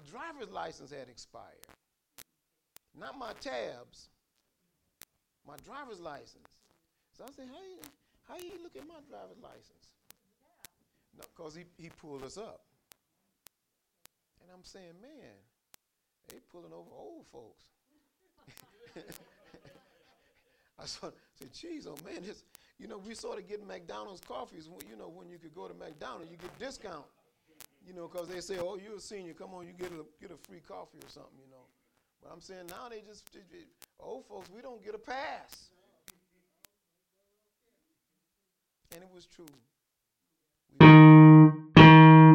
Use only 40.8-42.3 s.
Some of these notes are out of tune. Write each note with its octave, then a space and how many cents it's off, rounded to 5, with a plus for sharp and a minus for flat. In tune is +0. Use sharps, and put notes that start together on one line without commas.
D#3 +0
D#3 +30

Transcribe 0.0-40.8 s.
driver's license had expired. Not my tabs, my driver's license. So I said, how you, how you look at my driver's license? No, because he, he pulled us up. And I'm saying, man, they pulling over old folks. I said, geez, oh man, this, you know, we sort of get McDonald's coffees, when, you know, when you could go to McDonald's, you get discount, you know, because they say, oh, you're a senior, come on, you get a, get a free coffee or something, you know. But I'm saying now they just, they, Old folks, we don't get a pass. And it was true. We